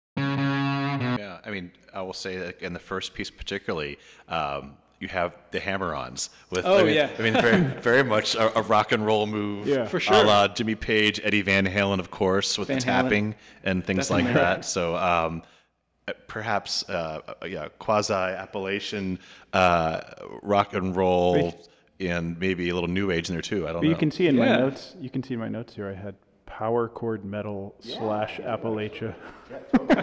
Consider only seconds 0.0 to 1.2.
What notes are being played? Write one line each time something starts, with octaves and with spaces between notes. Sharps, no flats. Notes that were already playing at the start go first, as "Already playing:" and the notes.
C#3
C#3
B2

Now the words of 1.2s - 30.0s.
Yeah, I mean, I will say that in the first piece particularly, um, you have the hammer-ons with. Oh I mean, yeah. I mean, very, very much a, a, rock and roll move. Yeah, for sure. A la Jimmy Page, Eddie Van Halen, of course, with Van the tapping Halen. and things Definitely. like that. So. Um, perhaps uh, yeah, quasi Appalachian uh, rock and roll, Wait. and maybe a little new age in there too. I don't But know. you can see in my notes. You can see in my notes here. I had power chord metal slash Appalachia.